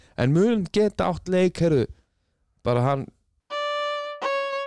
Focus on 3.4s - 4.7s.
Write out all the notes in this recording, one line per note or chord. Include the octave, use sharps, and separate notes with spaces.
D5
C#5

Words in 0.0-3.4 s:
en mun geta átt leik herðu, bara hann